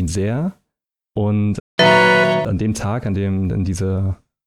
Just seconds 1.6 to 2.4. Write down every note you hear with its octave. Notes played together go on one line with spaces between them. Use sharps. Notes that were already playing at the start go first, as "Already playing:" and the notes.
A#2 D#3 F#3 B4 C#5 E5 A#5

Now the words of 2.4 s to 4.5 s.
an dem Tag, an dem dann diese